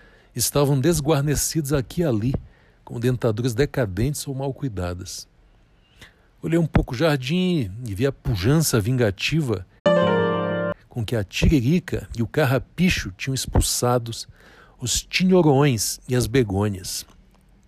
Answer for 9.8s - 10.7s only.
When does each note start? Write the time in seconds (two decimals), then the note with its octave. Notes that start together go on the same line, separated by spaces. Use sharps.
9.86 F3 D5
9.96 C5
10.02 G#2
10.07 A#4
10.18 G#2
10.34 G#2
10.50 F3